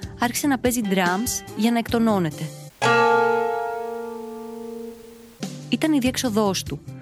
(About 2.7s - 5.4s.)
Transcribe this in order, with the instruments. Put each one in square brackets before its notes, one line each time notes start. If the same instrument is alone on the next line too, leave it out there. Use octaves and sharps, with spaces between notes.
[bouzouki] A#3 A4 G#5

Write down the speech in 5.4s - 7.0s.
Ήταν η διέξοδός του,